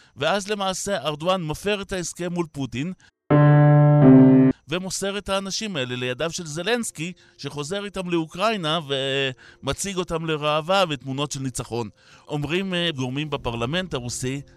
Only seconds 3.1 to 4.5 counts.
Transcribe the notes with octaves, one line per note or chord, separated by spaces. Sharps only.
D3
C3